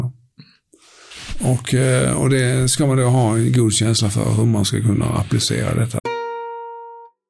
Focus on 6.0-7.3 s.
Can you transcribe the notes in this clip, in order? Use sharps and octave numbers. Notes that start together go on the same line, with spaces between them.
A#4